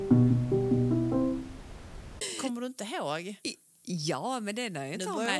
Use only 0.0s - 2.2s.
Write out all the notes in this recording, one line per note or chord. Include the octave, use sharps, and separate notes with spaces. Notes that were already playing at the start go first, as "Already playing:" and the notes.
Already playing: G3
B2
B2
G3
B2
E4
C4